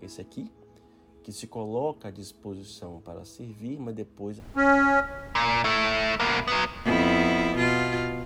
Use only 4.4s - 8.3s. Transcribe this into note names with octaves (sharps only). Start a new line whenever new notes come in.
C#4
A#2
A3 E4
B2 A#3
F#3 B3
F2 B3 E4
B2 F4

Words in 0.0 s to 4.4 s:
esse aqui, que se coloca à disposição para servir, mas depois